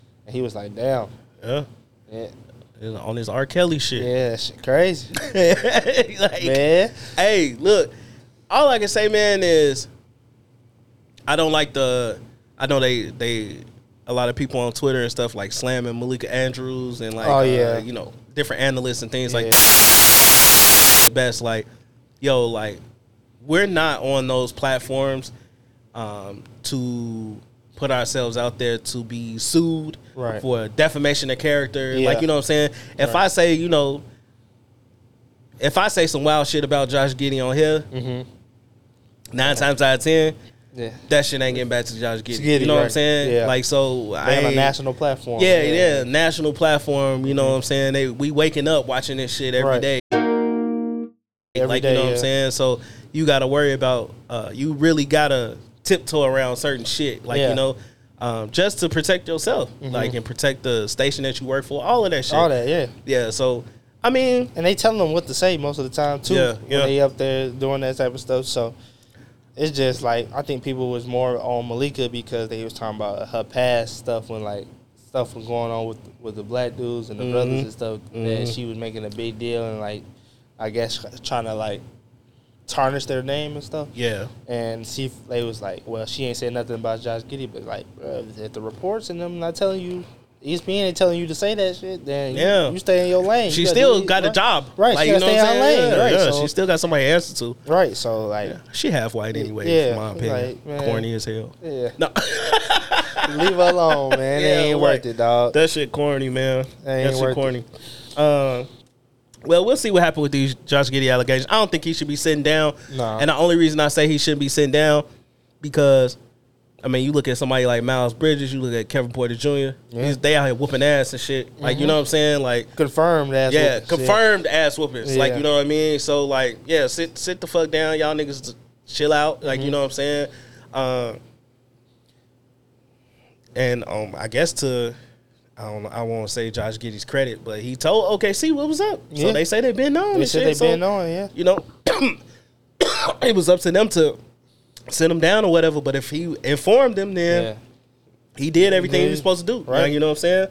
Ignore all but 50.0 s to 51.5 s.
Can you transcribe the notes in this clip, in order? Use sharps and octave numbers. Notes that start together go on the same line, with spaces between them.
A#3 D#4 F#4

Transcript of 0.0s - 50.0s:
and he was like, "Damn, yeah, yeah, on this R. Kelly shit. yeah, shit crazy, like, man." hey, look, all I can say, man, is I don't like the. I know they they a lot of people on Twitter and stuff like slamming Malika Andrews and like Oh, uh, you know different analysts and things like Yeah. that. Best like, yo, like we're not on those platforms um, to put ourselves out there to be sued Right. for defamation of character. Yeah. Like you know what I'm saying. If Right. I say you know if I say some wild shit about Josh Giddy on here, Mm-hmm. nine times out of ten, Yeah, that shit ain't getting back to Josh Giddy. Giddy, you know what I'm saying? Yeah. Like so, I they on a national platform. Yeah, yeah, national platform. You know what I'm saying? They we waking up watching this shit every day.